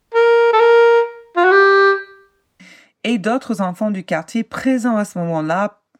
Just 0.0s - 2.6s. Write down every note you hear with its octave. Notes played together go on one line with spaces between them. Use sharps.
A#4
A4
A#4
F4
F#4
G4